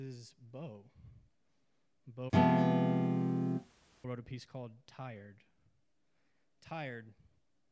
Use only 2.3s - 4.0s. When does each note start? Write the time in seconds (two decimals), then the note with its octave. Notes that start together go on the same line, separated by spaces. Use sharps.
2.33 C3 F3 G#3 B3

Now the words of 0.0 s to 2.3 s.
is Bo. Bo